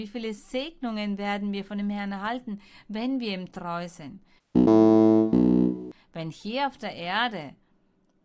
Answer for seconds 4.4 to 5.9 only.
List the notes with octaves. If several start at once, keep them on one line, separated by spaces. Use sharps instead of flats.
B1
A2
B1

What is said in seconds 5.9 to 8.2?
Wenn hier auf der Erde